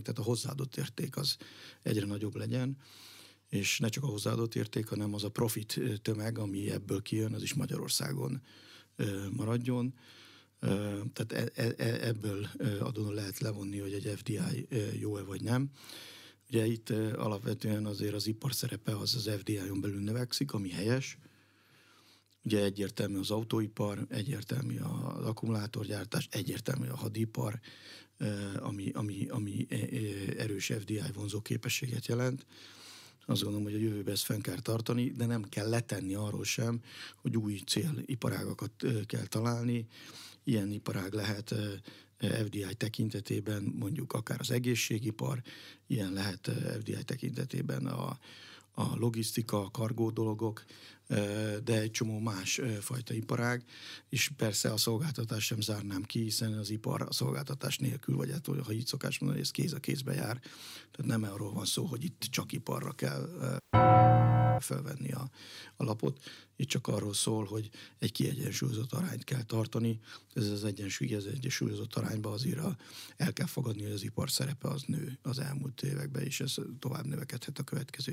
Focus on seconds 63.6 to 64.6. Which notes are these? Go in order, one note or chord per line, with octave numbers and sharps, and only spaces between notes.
A#1 D#3 F#5 B5 E6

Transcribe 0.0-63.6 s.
tehát a hozzáadott érték az egyre nagyobb legyen, és ne csak a hozzáadott érték, hanem az a profit tömeg, ami ebből kijön, az is Magyarországon maradjon. Tehát e, e, e, ebből adódóan lehet levonni, hogy egy FDI jó-e vagy nem. Ugye itt alapvetően azért az ipar szerepe az az FDI-on belül növekszik, ami helyes, Ugye egyértelmű az autóipar, egyértelmű az akkumulátorgyártás, egyértelmű a hadipar, ami, ami, ami erős FDI vonzó képességet jelent. Azt gondolom, hogy a jövőben ezt fenn kell tartani, de nem kell letenni arról sem, hogy új céliparágakat kell találni. Ilyen iparág lehet FDI tekintetében mondjuk akár az egészségipar, ilyen lehet FDI tekintetében a, a logisztika, a kargó dolgok, de egy csomó más fajta iparág, és persze a szolgáltatás sem zárnám ki, hiszen az ipar a szolgáltatás nélkül, vagy hát, ha így szokás mondani, ez kéz a kézbe jár. Tehát nem arról van szó, hogy itt csak iparra kell